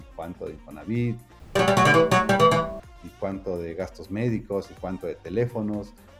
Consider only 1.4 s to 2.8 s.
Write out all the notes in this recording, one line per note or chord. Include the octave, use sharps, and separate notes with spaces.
G3
F#3
G3
F#3
D3
E3
F#3
G3
E3
E3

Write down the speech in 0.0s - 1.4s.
y cuánto de Infonavit,